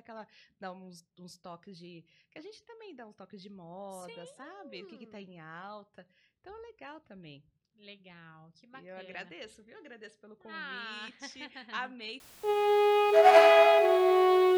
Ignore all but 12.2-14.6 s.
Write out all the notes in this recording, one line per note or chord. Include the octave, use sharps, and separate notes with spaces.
G#4
G#4 E5
F#5
E5
F#4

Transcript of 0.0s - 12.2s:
que ela dá uns, uns toques de. Que a gente também dá uns toques de moda, sabe? O que, que tá em alta. Então é legal também. Legal, que bacana. eu agradeço, viu? Agradeço pelo Ah. convite. Amei